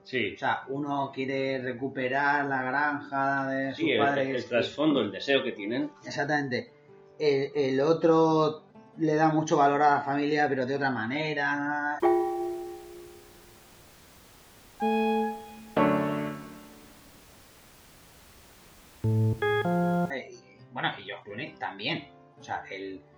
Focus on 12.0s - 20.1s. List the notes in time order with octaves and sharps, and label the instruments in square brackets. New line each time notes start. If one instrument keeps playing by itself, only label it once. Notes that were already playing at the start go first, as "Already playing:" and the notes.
[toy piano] F4 G#4 E5 G5
[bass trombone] A3 [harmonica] G#5
[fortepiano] F#2 D3 A3 D4 C#5
[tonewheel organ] A2
G#4
F3